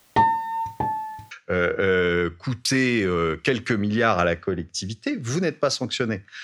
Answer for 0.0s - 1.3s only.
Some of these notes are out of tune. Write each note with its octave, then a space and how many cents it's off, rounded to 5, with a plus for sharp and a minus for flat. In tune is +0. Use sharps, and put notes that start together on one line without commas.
A5 +45
A5 -20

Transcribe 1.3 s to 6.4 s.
euh, euh, coûter euh, quelques milliards à la collectivité, vous n'êtes pas sanctionné.